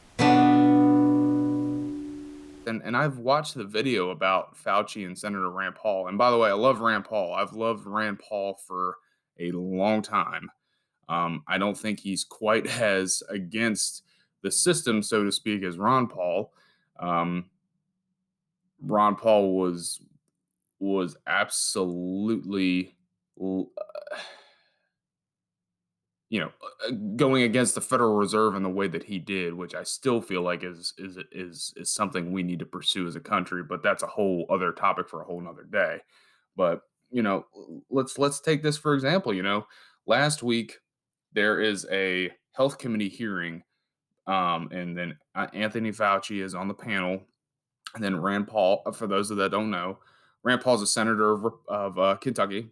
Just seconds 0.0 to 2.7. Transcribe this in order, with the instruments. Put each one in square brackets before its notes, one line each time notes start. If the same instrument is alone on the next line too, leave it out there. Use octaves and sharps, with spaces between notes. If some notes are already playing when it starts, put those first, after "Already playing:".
[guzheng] B2 B3 D4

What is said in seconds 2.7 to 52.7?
and, and I've watched the video about Fauci and Senator Rand Paul, and by the way, I love Rand Paul. I've loved Rand Paul for a long time. Um, I don't think he's quite as against the system, so to speak, as Ron Paul. Um, Ron Paul was was absolutely uh, you know uh, going against the Federal Reserve in the way that he did, which I still feel like is is is is something we need to pursue as a country, but that's a whole other topic for a whole nother day. But you know, let's let's take this for example. You know, last week there is a health committee hearing, um, and then uh, Anthony Fauci is on the panel, and then Rand Paul. For those that don't know, Rand Paul's a senator of, of uh, Kentucky,